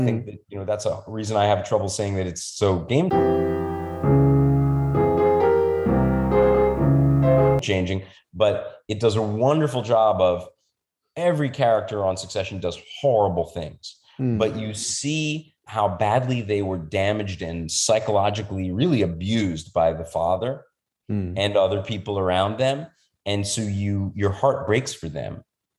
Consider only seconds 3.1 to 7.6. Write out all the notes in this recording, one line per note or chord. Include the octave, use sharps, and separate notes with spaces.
F2 E3 G4
C#2 C#3 E3 G#4
F2 E3 G#4
G#4 C5
G4 A#4
C2 C3 E3
G#4 C5
G#4 C5
G#4 C5
C#2 C#3 E3
C5 E5
G#4 C5